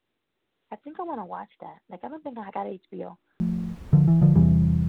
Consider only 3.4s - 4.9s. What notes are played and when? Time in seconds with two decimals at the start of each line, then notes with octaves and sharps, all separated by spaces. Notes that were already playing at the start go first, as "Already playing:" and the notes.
Already playing: F3 A3
3.93 D3 F3
4.08 E3
4.22 D3 F3
4.35 E2 C3 E3 G3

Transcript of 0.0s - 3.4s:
I think I want to watch that. Like, I don't think I got HBO.